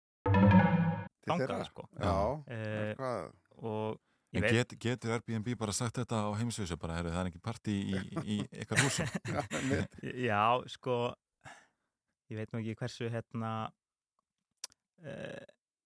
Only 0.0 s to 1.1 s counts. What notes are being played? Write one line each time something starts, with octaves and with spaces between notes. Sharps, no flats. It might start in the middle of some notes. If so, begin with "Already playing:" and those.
G2
G3
G#2
F#3
E3